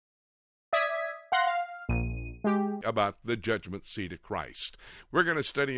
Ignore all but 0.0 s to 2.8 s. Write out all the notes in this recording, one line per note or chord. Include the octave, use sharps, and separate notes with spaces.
D5 E5 D#6 G#6 B6
F5 F#5 C6 F#6 A#6
F5
A#1 D#7
G#3 G4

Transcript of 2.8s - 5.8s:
about the judgment seat of Christ. We're going to study